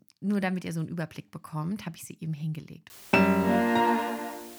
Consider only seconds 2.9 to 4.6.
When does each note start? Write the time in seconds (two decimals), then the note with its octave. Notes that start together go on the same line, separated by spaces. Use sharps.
3.13 F#2 G3 E7
3.45 A#3 D4 F4
3.75 A#5